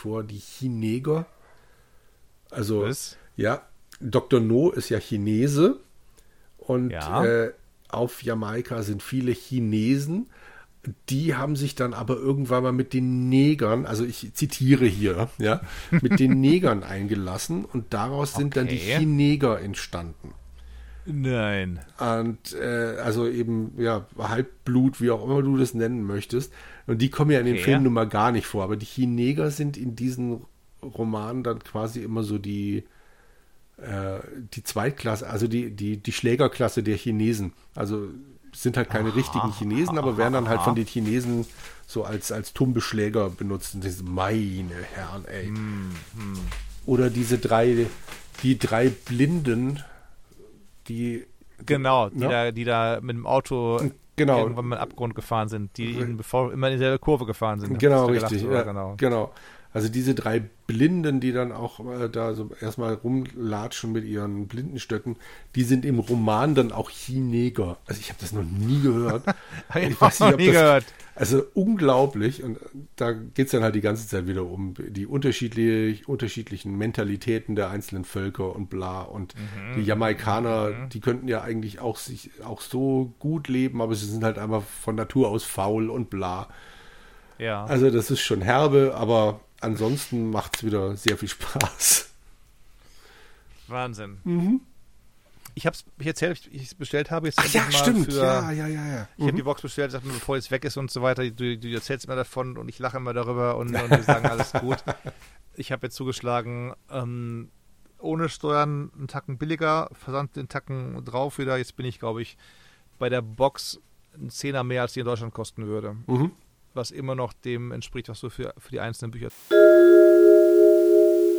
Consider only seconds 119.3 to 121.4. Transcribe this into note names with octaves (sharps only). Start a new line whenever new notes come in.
F4 G#4 D#5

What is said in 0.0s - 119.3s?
vor, die Chineger. Also, Was? ja, Dr. No ist ja Chinese und Ja. äh, auf Jamaika sind viele Chinesen. Die haben sich dann aber irgendwann mal mit den Negern, also ich zitiere hier, ja, mit den Negern eingelassen und daraus sind dann die Okay. Chineger entstanden. Nein. Und äh, also eben, ja, Halbblut, wie auch immer du das nennen möchtest. Und die kommen ja in den Okay. Filmen nun mal gar nicht vor. Aber die Chineger sind in diesen Romanen dann quasi immer so die, äh, die Zweitklasse, also die, die, die Schlägerklasse der Chinesen. Also sind halt keine richtigen Chinesen, aber werden dann halt von den Chinesen so als, als tumbe Schläger benutzt. Und das, meine Herren, ey. Hm, Oder diese drei, die drei Blinden, die Genau, die, Ja. da, die da mit dem Auto Genau. irgendwann mal in den Abgrund gefahren sind, die ihnen bevor immer in dieselbe Kurve gefahren sind. Genau, du gedacht, richtig. oder? Ja, genau. genau. Also diese drei Blinden, die dann auch äh, da so erstmal rumlatschen mit ihren Blindenstöcken, die sind im Roman dann auch Chineger. Also ich habe das noch nie gehört. Hab ich auch noch nie das, gehört. Also unglaublich. Und da geht's dann halt die ganze Zeit wieder um die unterschiedlich, unterschiedlichen Mentalitäten der einzelnen Völker und bla. Und Mhm. die Jamaikaner, die könnten ja eigentlich auch sich auch so gut leben, aber sie sind halt einfach von Natur aus faul und bla. Ja. Also das ist schon herbe, aber ansonsten macht es wieder sehr viel Spaß. Wahnsinn. Mhm. Ich hab's, ich erzähle, ich es bestellt habe jetzt Ach ja, stimmt. für, Ja, ja, ja, ja. Ich habe die Box bestellt, sagte mir, bevor es weg ist und so weiter, du, du erzählst immer davon und ich lache immer darüber und, und wir sagen alles gut. Ich habe jetzt zugeschlagen, ähm, ohne Steuern einen Tacken billiger, Versand den Tacken drauf wieder. Jetzt bin ich, glaube ich, bei der Box ein Zehner mehr, als die in Deutschland kosten würde. Mhm. Was immer noch dem entspricht, was du für, für die einzelnen Bücher